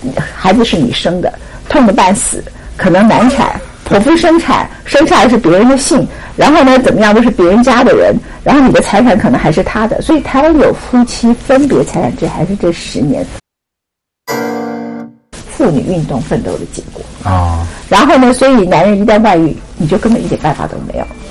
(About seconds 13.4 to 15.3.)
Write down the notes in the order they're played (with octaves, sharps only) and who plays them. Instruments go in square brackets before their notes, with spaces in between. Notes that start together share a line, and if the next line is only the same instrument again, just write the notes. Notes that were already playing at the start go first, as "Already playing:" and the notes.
[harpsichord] A#1 E2 A#3 A#4 B5